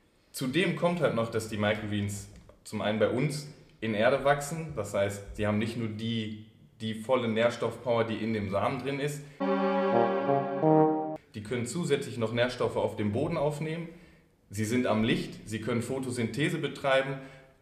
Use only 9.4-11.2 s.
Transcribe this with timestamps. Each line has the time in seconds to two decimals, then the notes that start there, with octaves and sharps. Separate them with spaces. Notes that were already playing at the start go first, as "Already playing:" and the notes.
Already playing: G3 C#4 G4
9.93 A#2
10.27 C#3
10.62 D#3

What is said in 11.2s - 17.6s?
die können zusätzlich noch Nährstoffe auf dem Boden aufnehmen Sie sind am Licht, sie können Photosynthese betreiben,